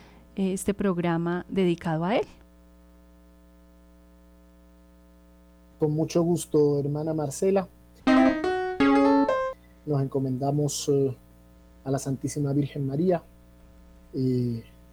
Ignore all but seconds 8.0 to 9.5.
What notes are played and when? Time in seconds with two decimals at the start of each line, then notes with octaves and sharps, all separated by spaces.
8.07 C4 D#4
8.16 E4
8.25 D#4
8.44 F#4
8.80 C#4 G#4
8.95 G#4
9.05 A4
9.29 C5